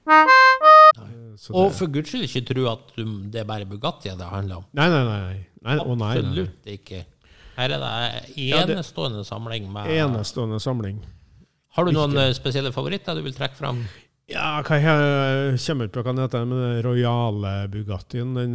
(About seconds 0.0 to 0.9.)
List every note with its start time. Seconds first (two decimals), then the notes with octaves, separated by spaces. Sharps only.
0.09 D#4
0.27 C5
0.63 D#5